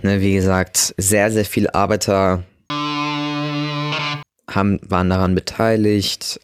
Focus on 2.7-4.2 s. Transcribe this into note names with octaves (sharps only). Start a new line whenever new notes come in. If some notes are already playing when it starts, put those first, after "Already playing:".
Already playing: D3
D#3
D3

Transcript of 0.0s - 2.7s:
ne, wie gesagt, sehr, sehr viele Arbeiter